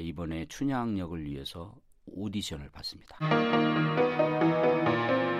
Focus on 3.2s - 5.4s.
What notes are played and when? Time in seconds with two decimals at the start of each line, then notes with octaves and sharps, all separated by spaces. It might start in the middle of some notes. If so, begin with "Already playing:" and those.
Already playing: D#3
3.31 A#3
3.53 A#3
3.76 D#3
3.97 B3
4.19 D#4
4.41 E3
4.63 B3
4.86 A#2
5.09 C4